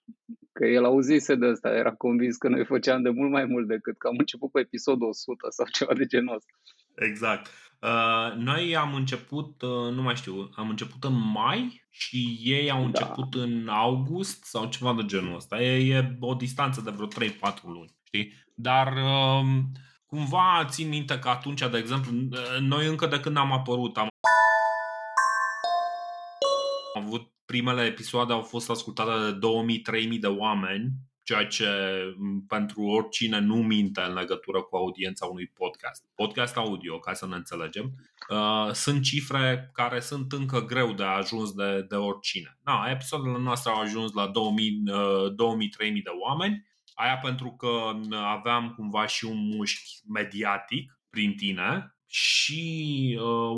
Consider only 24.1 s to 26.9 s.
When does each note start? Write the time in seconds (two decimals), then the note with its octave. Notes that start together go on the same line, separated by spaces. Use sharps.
24.24 E5 A5 B5 F#6 A6
25.17 C6 C#6 G6 A6
25.64 F5
26.42 C#5 C#6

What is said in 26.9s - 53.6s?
avut primele episoade au fost ascultate de 2000-3000 de oameni ceea ce pentru oricine nu minte în legătură cu audiența unui podcast. Podcast audio, ca să ne înțelegem, uh, sunt cifre care sunt încă greu de ajuns de, de oricine. Na, episoadele noastre au ajuns la 2000-3000 uh, de oameni, aia pentru că aveam cumva și un mușchi mediatic prin tine și uh,